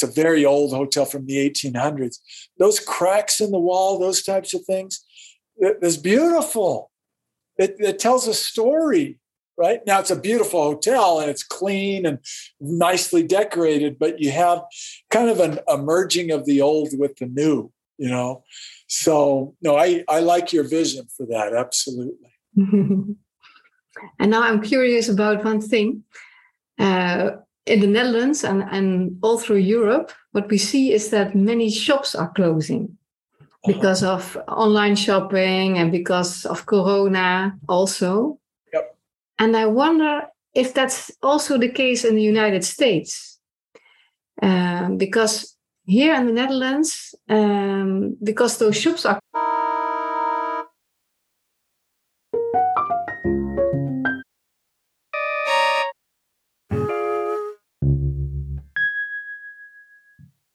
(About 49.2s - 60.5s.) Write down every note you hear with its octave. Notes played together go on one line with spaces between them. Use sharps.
D#4 E4 A#4
A#4
F#5
D6
F5
A#6
C#2
C#5
C#3
C4
G6
D5 D#5
C#5 A#5
G2 A#2 C#3 G#4
F4 D5 F5
C#2
G#6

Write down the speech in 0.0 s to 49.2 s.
a very old hotel from the 1800s. Those cracks in the wall, those types of things, it's beautiful. It, it tells a story right now it's a beautiful hotel and it's clean and nicely decorated but you have kind of an emerging of the old with the new you know so no i i like your vision for that absolutely and now i'm curious about one thing uh, in the netherlands and, and all through europe what we see is that many shops are closing because of online shopping and because of corona also Yep. and I wonder if that's also the case in the United States. Um, because here in the Netherlands, um, because those shops are